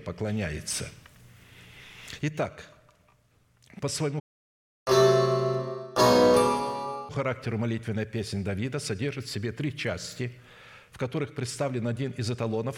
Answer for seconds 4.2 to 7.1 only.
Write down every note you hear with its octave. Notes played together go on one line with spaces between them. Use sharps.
C3 F#3 A3
B1 G#2 B3 D#4 C#5
C#3 D6